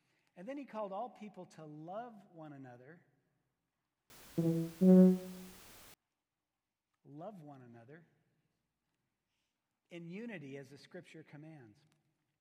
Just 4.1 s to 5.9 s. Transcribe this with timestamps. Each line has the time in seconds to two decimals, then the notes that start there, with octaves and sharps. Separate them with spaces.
4.38 E3
4.82 F#3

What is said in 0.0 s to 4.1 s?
And then he called all people to love one another.